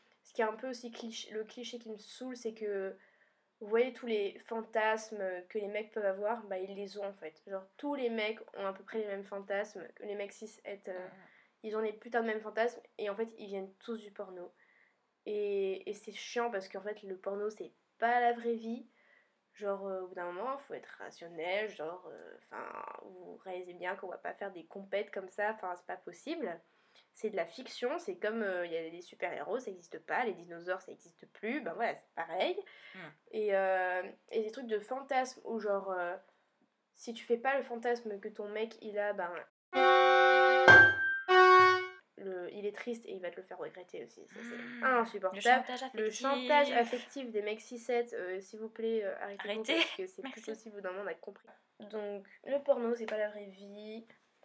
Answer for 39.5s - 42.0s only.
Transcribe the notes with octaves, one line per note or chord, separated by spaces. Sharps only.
C4 F#4
G6
F#4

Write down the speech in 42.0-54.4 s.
le, il est triste et il va te le faire regretter aussi, ça c'est hmm. insupportable. Le chantage affectif, le chantage affectif des mecs 6-7, s'il vous plaît, arrêtez, arrêtez. parce que c'est plus possible d'un monde à compris. Donc le porno c'est pas la vraie vie,